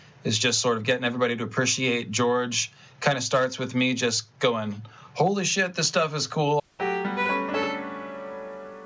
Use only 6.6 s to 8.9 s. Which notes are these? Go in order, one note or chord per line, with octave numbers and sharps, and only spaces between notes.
F#3 A3 G4
G3 B3
B4
A3 C#4
D4
A3 C#4 A4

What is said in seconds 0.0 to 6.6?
is just sort of getting everybody to appreciate George. Kind of starts with me just going, "Holy shit, this stuff is cool!